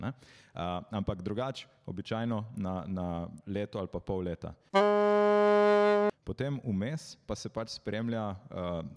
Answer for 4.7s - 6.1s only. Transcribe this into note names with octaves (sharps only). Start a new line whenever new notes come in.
G3
G#3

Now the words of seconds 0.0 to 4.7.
Uh, ampak drugače, običajno na, na leto ali pa pol leta.